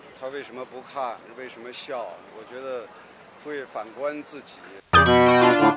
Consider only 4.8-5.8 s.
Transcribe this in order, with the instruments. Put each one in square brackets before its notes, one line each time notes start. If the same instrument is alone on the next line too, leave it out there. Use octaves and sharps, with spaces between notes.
[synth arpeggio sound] F2 D#6 G6 [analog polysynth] C#3 D5
[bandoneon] B2 [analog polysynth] B5 C#6
[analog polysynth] F#4 G5
D4 F4
[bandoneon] A2 D3